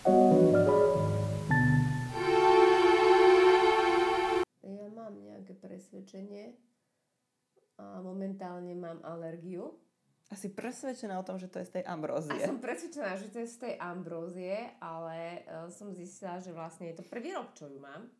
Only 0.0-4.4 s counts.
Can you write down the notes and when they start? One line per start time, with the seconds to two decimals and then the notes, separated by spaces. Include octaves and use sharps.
0.05 G3 B3 F#4 C#5 D#5 F#5
0.31 E3 F3 D4 F#4 B4
0.51 G#2 F3 D5 F6
0.66 G#4 C#5 D5 B5
0.95 D#2 G#2 D#3
1.48 D2 B2 D3 B3 A5 A6
2.13 F4 F#4 A4 G5